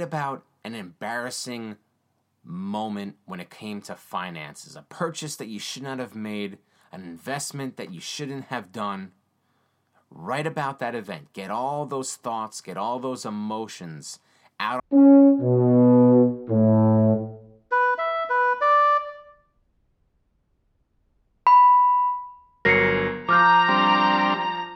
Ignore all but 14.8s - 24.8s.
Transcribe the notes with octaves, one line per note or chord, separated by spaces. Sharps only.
C#4
B2
A2
B4
E5
B4
D5
B5
G1 F#3 A#4 A#6 C7 C#7
F3 F4 A#5 D6 F6 G6
G3 C4 D4